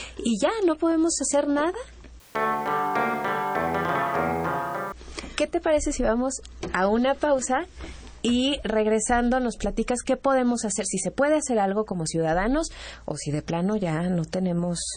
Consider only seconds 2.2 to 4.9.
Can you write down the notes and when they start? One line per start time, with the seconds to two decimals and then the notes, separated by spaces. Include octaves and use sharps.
2.35 D2 A3
2.66 D3 G3
2.95 D2 A#3
3.24 D3 G3
3.55 E2 A3
3.74 G3
3.85 C#3 F3
3.95 A3
4.14 E2 A#3
4.44 C#3 F3
4.75 G3